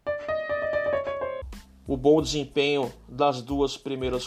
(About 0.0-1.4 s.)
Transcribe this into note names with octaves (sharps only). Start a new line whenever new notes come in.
D5
D#5
D5
D#5
D5
D5
C#5
C#5
C5